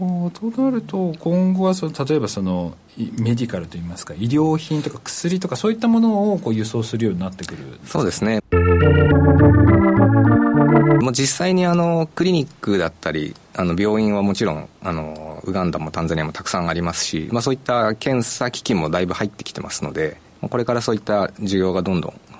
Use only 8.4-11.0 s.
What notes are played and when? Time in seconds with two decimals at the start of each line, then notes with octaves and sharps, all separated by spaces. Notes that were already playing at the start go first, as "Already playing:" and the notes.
8.52 F2 A4
8.81 D3 A#4
9.11 F2 C#4
9.38 A2 D4
9.67 G3 E4
9.97 A2 C#4
10.25 A#3 D4
10.54 D3
10.69 E4